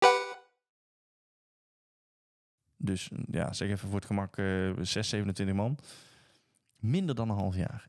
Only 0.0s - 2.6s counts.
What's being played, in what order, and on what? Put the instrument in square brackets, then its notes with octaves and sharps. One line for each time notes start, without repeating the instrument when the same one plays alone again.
[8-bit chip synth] G4 B4 F#5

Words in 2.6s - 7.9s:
dus ja, zeg even voor het gemak eh 6, 27 man... minder dan een half jaar.